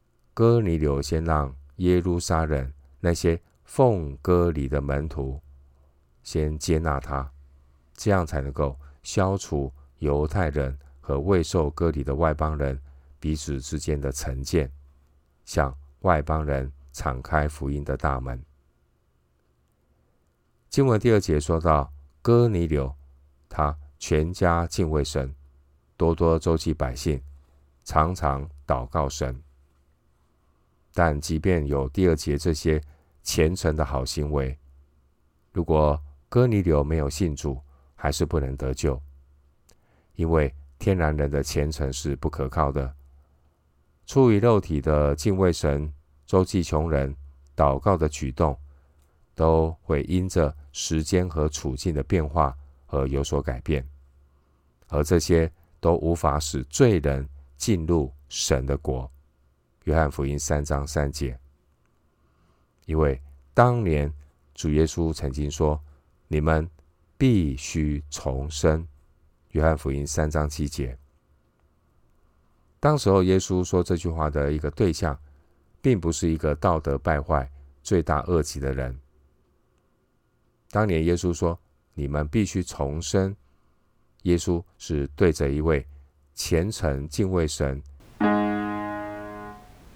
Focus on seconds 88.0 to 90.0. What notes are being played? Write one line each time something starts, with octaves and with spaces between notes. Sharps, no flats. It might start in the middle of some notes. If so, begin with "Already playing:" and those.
G#2 G#3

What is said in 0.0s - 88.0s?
哥尼流先让耶路撒冷那些奉割礼的门徒先接纳他，这样才能够消除犹太人和未受割礼的外邦人彼此之间的成见，向外邦人敞开福音的大门。经文第二节说到，哥尼流他全家敬畏神，多多周济百姓，常常祷告神。但即便有第二节这些虔诚的好行为，如果哥尼流没有信主，还是不能得救，因为天然人的虔诚是不可靠的。出于肉体的敬畏神、周济穷人、祷告的举动，都会因着时间和处境的变化而有所改变，而这些都无法使罪人进入神的国。约翰福音三章三节，因为当年主耶稣曾经说：“你们必须重生。”约翰福音三章七节。当时候耶稣说这句话的一个对象，并不是一个道德败坏、罪大恶极的人。当年耶稣说：“你们必须重生。”耶稣是对着一位虔诚敬畏神，